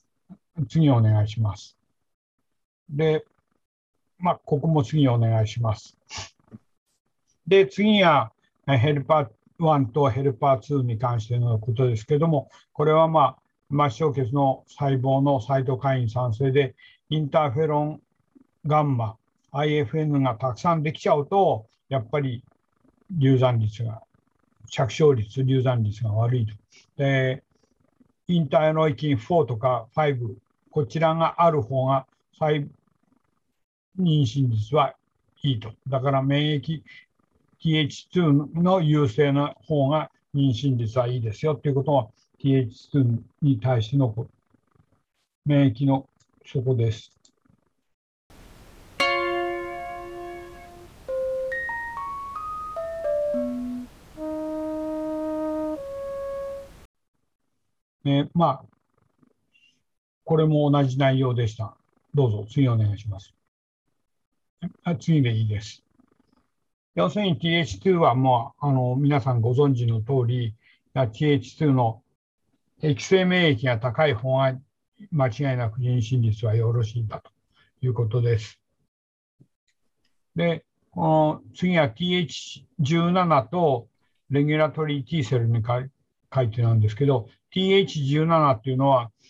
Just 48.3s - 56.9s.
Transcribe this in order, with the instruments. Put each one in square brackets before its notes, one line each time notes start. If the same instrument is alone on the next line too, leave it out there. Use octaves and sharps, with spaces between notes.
[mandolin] F4 [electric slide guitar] C#5
[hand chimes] C5
A#6
A#5
C#6
D#6
E5
D5
B3
[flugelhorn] D#4
C#5